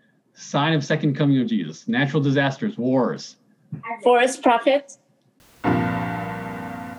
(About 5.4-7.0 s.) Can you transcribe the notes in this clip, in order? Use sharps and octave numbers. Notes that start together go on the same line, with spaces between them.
C2 G2 A#2 F3